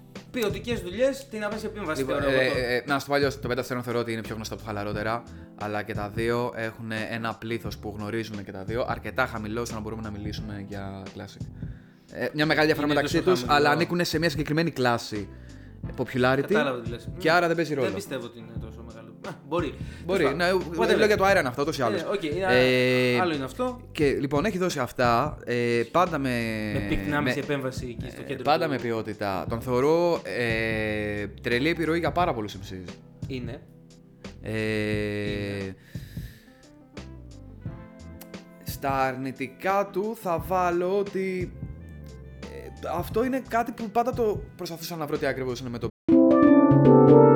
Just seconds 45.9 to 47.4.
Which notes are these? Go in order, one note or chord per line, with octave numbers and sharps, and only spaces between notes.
C4 E4
D5
C#4 D4
C#3
B3 C4 G4 A4
C#3 D4 A4 A#4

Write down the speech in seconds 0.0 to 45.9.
Ποιοτικές δουλειές, την άμεση επέμβαση Λοιπόν, θεωρώ ε, εγώ. το- ε, ε, να σου πω αλλιώς, το 5 αστέρων θεωρώ ότι είναι πιο γνωστό από το χαλαρότερα. Αλλά και τα δύο έχουν ένα πλήθος που γνωρίζουν και τα δύο αρκετά χαμηλός ώστε να μπορούμε να μιλήσουμε για classic. ε, μια μεγάλη διαφορά Είναι μεταξύ τόσο τους, χαμηλό. αλλά ανήκουν σε μια συγκεκριμένη κλάση popularity. Κατάλαβα τι λες. Και άρα δεν παίζει ρόλο. Δεν πιστεύω ότι είναι τόσο μεγάλο. Α, μπορεί. Μπορεί. Τέλος Ναι, πάντων. εγώ Whatever. λέω για το Iron αυτό, ούτως ή άλλως. Ε, οκ, είναι- άλλο είναι αυτό. Και λοιπόν, έχει δώσει αυτά. Ε, πάντα με. Με πίκτη άμεση με- επέμβαση εκεί στο ε, κέντρο. πάντα του- με ποιότητα. Τον θεωρώ ε, τρελή επιρροή για πάρα πολλούς MCs. Είναι. Ε, στα αρνητικά του θα βάλω ότι ε, αυτό είναι κάτι που πάντα το προσπαθούσα να βρω τι ακριβώς είναι με τον